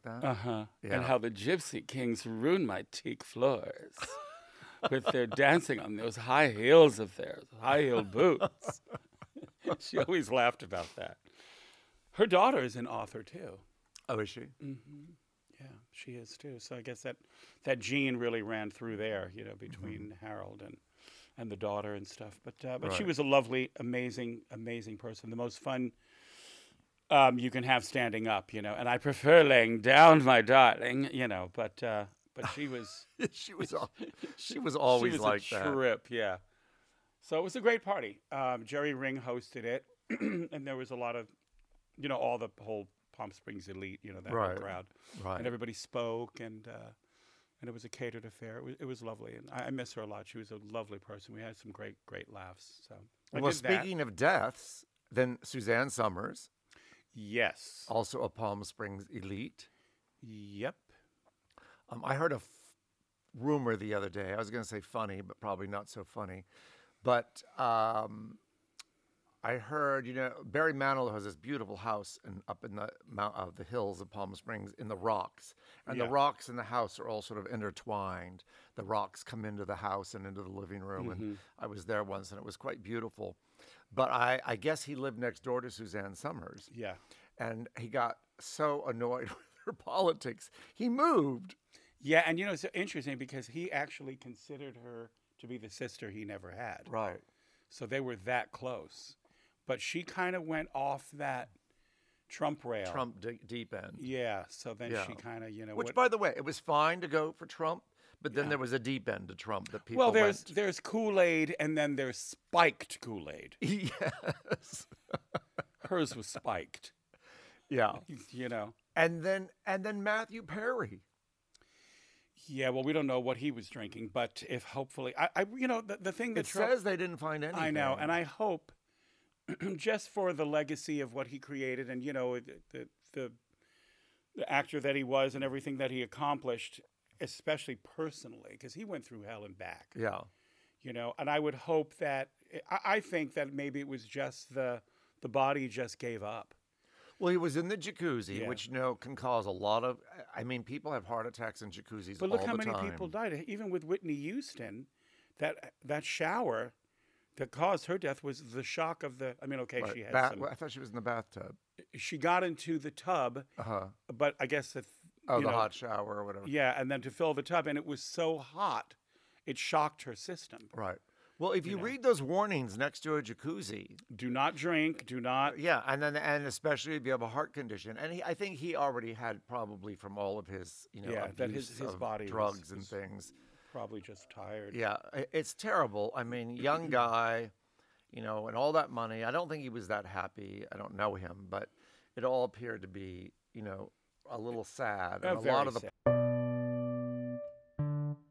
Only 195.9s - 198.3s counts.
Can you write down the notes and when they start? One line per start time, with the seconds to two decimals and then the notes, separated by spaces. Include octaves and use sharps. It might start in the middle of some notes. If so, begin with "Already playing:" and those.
196.06 B2 D5
197.79 D3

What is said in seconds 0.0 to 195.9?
that. Uh huh. Yeah. And how the gypsy kings ruin my teak floors with their dancing on those high heels of theirs, high heel boots. she always laughed about that. Her daughter is an author too. Oh, is she? Yeah, she is too. So I guess that that gene really ran through there, you know, between Harold and and the daughter and stuff. But uh, but she was a lovely, amazing, amazing person. The most fun um, you can have standing up, you know. And I prefer laying down, my darling, you know. But uh, but she was she was. Al- she was always she was like a that. trip, yeah. So it was a great party. Um, Jerry Ring hosted it, and there was a lot of, you know, all the whole Palm Springs elite, you know, that Right, whole crowd, right. and everybody spoke, and uh, and it was a catered affair. It was, it was lovely, and I, I miss her a lot. She was a lovely person. We had some great, great laughs. So I Well, did that. speaking of deaths, then Suzanne Somers, yes, also a Palm Springs elite. yep, Um, I heard a f- rumor the other day. I was going to say funny, but probably not so funny. But um, I heard, you know, Barry Manilow has this beautiful house in, up in the mount of the hills of Palm Springs in the rocks, and the rocks and the house are all sort of intertwined. The rocks come into the house and into the living room, Mm-hmm. and I was there once, and it was quite beautiful. But I, I guess he lived next door to Suzanne Somers yeah. and he got so annoyed with her politics, he moved. Yeah, and you know it's interesting because he actually considered her to be the sister he never had. Right. So they were that close. But she kind of went off that Trump rail. Trump d- deep end. Yeah. So then Yeah. she kind of, you know, Which, what- by the way, it was fine to go for Trump, but then there was a deep end to Trump that people well, there's went. there's Kool Aid and then there's spiked Kool Aid. yes. Hers was spiked. Yeah. You know. And then and then Matthew Perry. Yeah. Well, we don't know what he was drinking, but if hopefully, I, I you know, the, the thing that It Trump, says they didn't find anything. I know, and I hope just for the legacy of what he created, and you know, the, the the actor that he was, and everything that he accomplished, especially personally, because he went through hell and back. Yeah. You know, and I would hope that I, I think that maybe it was just the the body just gave up. Well, he was in the jacuzzi, Yeah. which you know can cause a lot of. I mean, people have heart attacks in jacuzzis But look how many time. people died. Even with Whitney Houston, that that shower, that caused her death was the shock of the. I mean, okay, Right. she had Bath- some. I thought she was in the bathtub. She got into the tub, uh-huh. but I guess the. Oh, you the know, hot shower or whatever. Yeah, and then to fill the tub, and it was so hot, it shocked her system. Right. Well, if you read those warnings next to a jacuzzi, Do not drink. Do not. yeah, and then and especially if you have a heart condition, and he, I think he already had probably from all of his, you know, Yeah, that his- his body was- drugs and was- things. Probably just tired. Yeah, it's terrible. I mean, young guy, you know, and all that money. I don't think he was that happy. I don't know him, but it all appeared to be, you know, a little sad. Uh, And a lot of the sad.